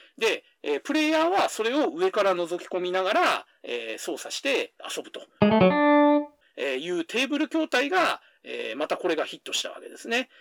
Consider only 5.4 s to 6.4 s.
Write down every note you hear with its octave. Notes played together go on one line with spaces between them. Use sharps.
G#3
A3
F#3
D4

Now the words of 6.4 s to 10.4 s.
いうテーブル筐体が、えー、またこれがヒットしたわけですね。